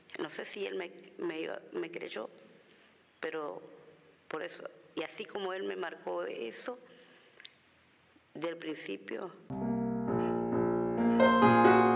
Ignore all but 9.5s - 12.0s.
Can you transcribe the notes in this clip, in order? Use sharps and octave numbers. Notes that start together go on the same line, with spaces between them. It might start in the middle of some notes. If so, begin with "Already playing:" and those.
Already playing: C2
A#3
A#1
A#1
A#3
C5
A#2 G#4
F#4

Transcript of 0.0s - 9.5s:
no sé si él me, me, me creyó, pero por eso, y así como Él me marcó eso, del principio,